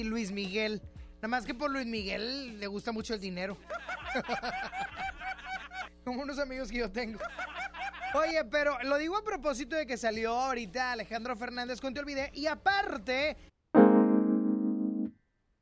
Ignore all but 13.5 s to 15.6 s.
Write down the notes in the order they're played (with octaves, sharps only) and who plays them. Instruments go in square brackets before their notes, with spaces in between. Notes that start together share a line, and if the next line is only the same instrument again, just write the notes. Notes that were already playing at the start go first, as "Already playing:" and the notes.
[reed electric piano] G#3 A#3 C4 D#4